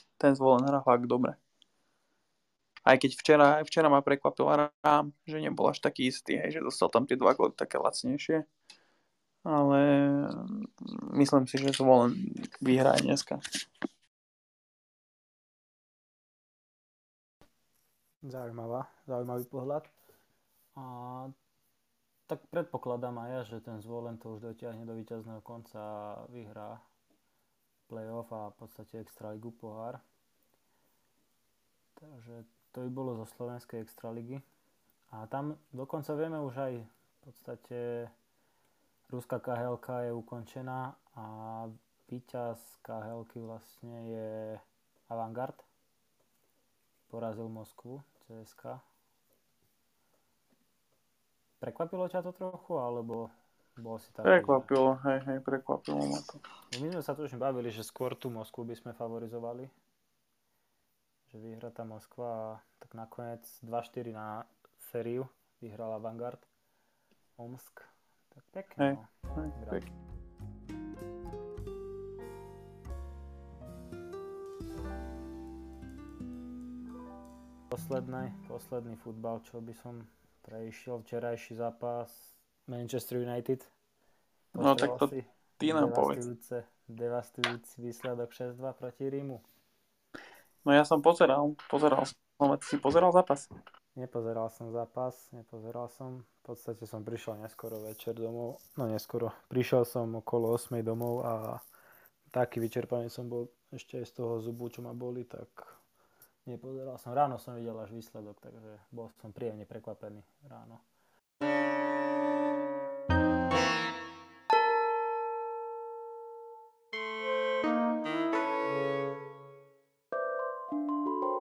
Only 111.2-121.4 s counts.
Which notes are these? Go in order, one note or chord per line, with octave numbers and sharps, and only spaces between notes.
C#3 D4
F2 C4 D#4 G6
E3 A#3 C#6
A#4 A5
A3 C6
C5
A#3 D#4
D#3 E4
C#4 A4 B4
C#3
B4 C5 D5 E5 D6 G6
C6
D4 E5 F5
C6
F#4 A4 B5
A#4 C5 C#5 G5 A#5 C6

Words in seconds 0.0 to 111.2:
Ten zvolen hra fakt dobre. Aj keď včera, včera ma prekvapil Rám, že nebol až taký istý, hej, že dostal tam tie dva góly také lacnejšie. Ale myslím si, že zvolen vyhrá dneska. Zaujímavá, zaujímavý pohľad. A tak predpokladám aj ja, že ten zvolen to už dotiahne do víťazného konca a vyhrá playoff a v podstate extraligu pohár. Takže to by bolo zo Slovenskej extraligy. A tam dokonca vieme už aj v podstate Ruská KHLK je ukončená a víťaz KHLky vlastne je Avantgard. Porazil Moskvu, CSK. Prekvapilo ťa to trochu, alebo bol si taký? Prekvapilo, hej, hej, prekvapilo ma to. My sme sa tu už bavili, že skôr tú Moskvu by sme favorizovali že vyhra tá Moskva a tak nakoniec 2-4 na sériu vyhrala Vanguard Omsk. Tak pekne. Hey, no. hey, pekne. Posledný, posledný futbal, čo by som preišiel, včerajší zápas Manchester United. no tak to ty nám povedz. Devastujúci výsledok 6-2 proti Rímu. No ja som pozeral, pozeral som, ty si pozeral zápas? Nepozeral som zápas, nepozeral som. V podstate som prišiel neskoro večer domov, no neskoro. Prišiel som okolo 8 domov a taký vyčerpaný som bol ešte aj z toho zubu, čo ma boli, tak nepozeral som. Ráno som videl až výsledok, takže bol som príjemne prekvapený ráno.